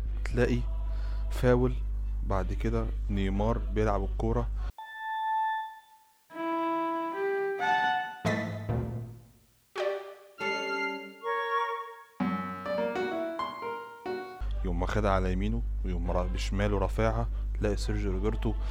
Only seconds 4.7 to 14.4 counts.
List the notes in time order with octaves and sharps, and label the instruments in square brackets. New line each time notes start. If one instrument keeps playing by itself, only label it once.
[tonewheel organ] A5
[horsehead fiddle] E4
G4
F#5 A5
[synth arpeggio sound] G#2 E3 A3 D#5 A6 B6
G#1 D2 A#2
F#4 G4 D5
[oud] G3 C#4 A4 [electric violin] F6 C7
[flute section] A#4 C#5 C#6
[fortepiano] F#2
D5
A#3
F#4
E4
C6
A#4
F#4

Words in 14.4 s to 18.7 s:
يقوم واخدها على يمينه ويقوم بشماله رافعها تلاقي سيرجيو روبرتو